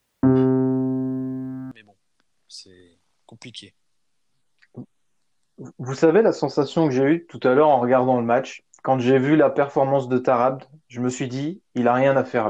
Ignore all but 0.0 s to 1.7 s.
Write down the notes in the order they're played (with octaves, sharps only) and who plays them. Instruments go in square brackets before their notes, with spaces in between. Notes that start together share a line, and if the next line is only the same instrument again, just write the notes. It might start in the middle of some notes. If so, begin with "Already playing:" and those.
[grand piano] C3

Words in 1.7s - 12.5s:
mais bon, c'est compliqué. Vous savez la sensation que j'ai eue tout à l'heure en regardant le match, quand j'ai vu la performance de Tarabd, je me suis dit, il a rien à faire